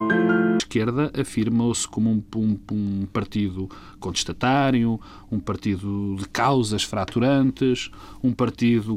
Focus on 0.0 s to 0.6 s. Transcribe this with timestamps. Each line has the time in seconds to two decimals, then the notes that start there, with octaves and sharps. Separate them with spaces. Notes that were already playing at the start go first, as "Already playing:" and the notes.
Already playing: A2 C6
0.10 F3 A3 F4 G6
0.29 F6